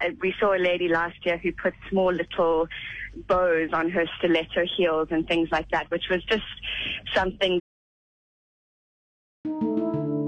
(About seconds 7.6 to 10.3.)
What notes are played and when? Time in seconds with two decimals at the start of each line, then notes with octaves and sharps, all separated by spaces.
9.45 D#4
9.61 A3
9.77 E4
9.94 D3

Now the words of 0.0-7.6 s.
uh, we saw a lady last year who put small little bows on her stiletto heels and things like that, which was just something